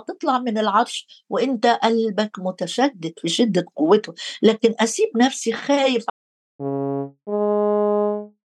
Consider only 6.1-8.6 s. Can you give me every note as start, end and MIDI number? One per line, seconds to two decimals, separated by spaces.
6.60 7.03 49
7.29 8.23 56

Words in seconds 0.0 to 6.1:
هتطلع من العرش وإنت قلبك متشدد في شدة قوته. لكن أسيب نفسي خايف